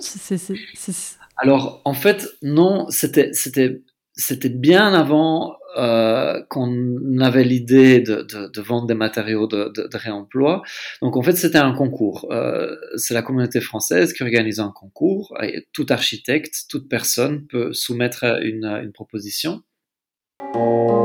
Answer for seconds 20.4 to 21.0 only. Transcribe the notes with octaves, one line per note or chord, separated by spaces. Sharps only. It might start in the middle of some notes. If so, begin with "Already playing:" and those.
Already playing: C#4 G4
A#2
G#3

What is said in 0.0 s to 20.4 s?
C Alors, en fait, non, c'était c'était bien avant euh, qu'on avait l'idée de, de, de, vendre des matériaux de, de réemploi. Donc en fait, c'était un concours. Euh, c'est la communauté française qui organise un concours. Tout architecte, toute personne peut soumettre une, une proposition.